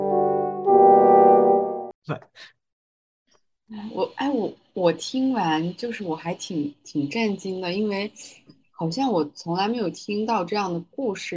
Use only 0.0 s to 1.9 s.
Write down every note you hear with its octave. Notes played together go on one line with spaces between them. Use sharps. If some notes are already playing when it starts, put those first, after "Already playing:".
Already playing: G2 D3 G3
F#4
E2 B2 G3 A#3 G4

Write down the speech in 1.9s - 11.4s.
们。我哎，我我听完就是我还挺挺震惊的，因为好像我从来没有听到这样的故事。